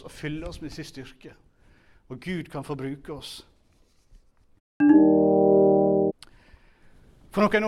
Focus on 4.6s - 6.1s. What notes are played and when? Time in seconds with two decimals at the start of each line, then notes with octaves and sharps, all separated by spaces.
4.80 D4
4.89 D#2 D#3 G3 D#4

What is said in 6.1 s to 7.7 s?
For noen